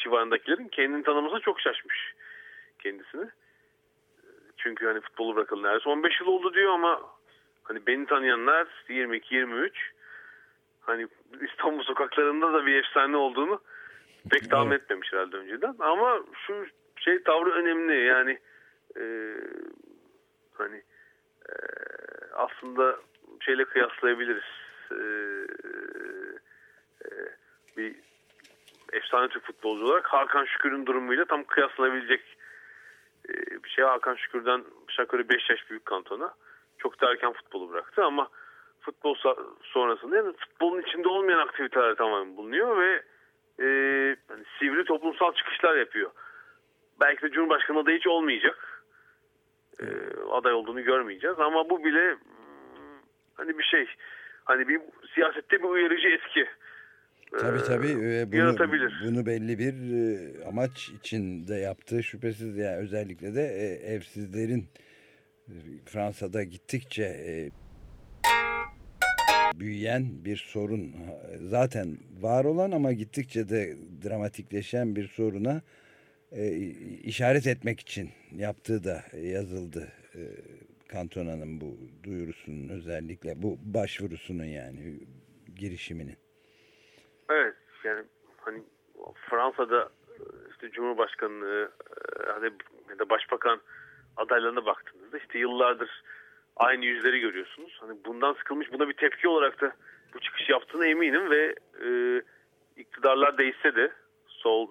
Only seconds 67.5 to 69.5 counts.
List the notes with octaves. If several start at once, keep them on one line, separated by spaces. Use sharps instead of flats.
A#3 C#4 G#4 A#5
F#5
A#5
A#3 D#4 G#4 G#5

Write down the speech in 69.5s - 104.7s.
büyüyen bir sorun zaten var olan ama gittikçe de dramatikleşen bir soruna işaret etmek için yaptığı da yazıldı Kantona'nın bu duyurusunun özellikle bu başvurusunun yani girişiminin. Evet yani Fransa'da işte Cumhurbaşkanlığı hani ya da Başbakan adaylarına baktığınızda işte yıllardır aynı yüzleri görüyorsunuz. Hani bundan sıkılmış buna bir tepki olarak da bu çıkış yaptığına eminim ve e, iktidarlar değişse de sol,